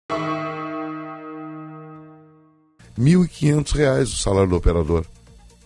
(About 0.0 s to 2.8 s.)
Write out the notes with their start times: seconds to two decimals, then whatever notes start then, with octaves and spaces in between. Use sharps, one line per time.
0.10 D#3 E5 C#6